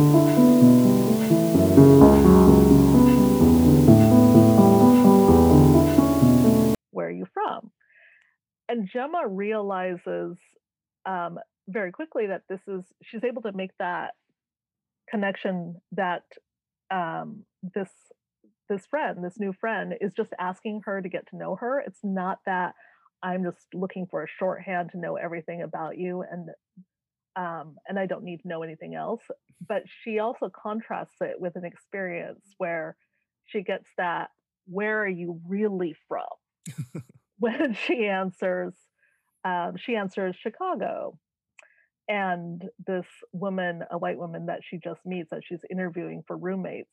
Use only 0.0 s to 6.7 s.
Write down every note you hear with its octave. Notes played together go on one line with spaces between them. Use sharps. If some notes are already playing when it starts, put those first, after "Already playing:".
Already playing: D3
E4
B3
B2
G3
A3
E3
F#2
C#3
C#2
F#3
C#2
C#3
B3
G3
E2
D3
A2
B3
A2
G3
B3
G3
E2
D3
E4
C#4
B2
A3